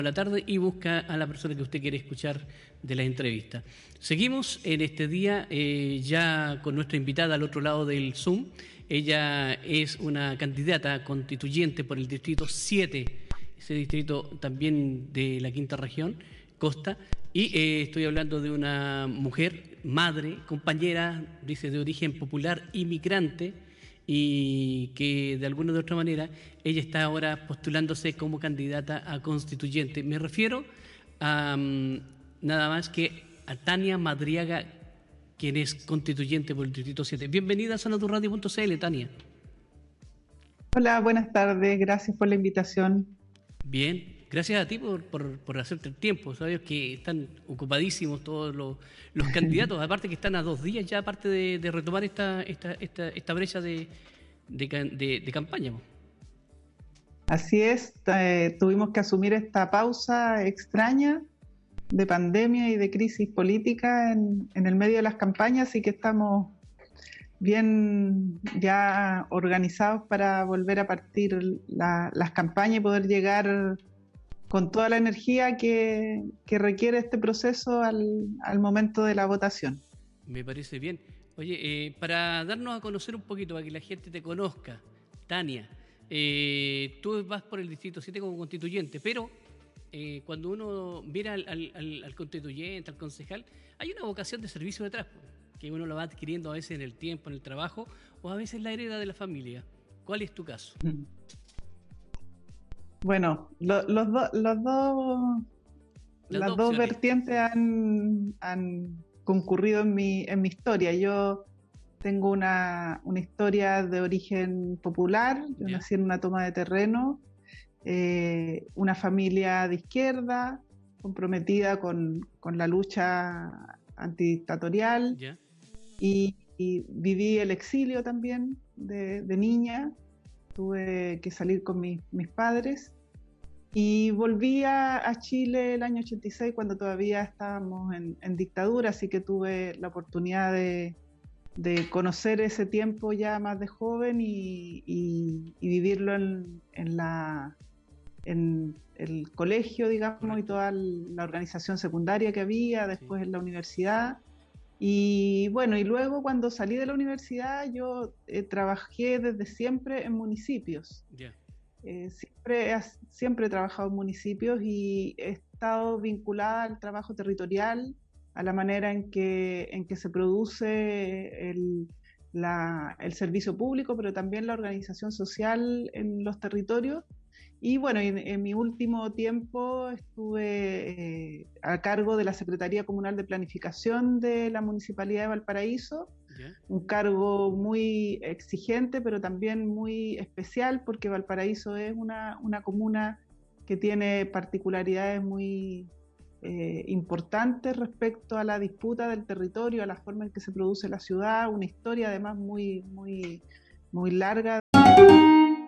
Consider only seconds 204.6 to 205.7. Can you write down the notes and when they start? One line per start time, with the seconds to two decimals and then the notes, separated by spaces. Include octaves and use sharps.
204.74 C#4
204.85 F#5
204.97 G4
205.09 D#4